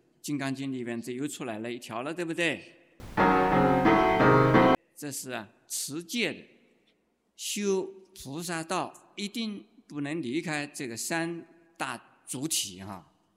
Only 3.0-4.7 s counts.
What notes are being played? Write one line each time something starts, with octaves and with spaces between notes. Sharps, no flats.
D#2 D#3 F#3 C#4
C#3 F#3 C4
A2 F#3 A3
C3 D#3 G#3
A2 F#3 A3 C4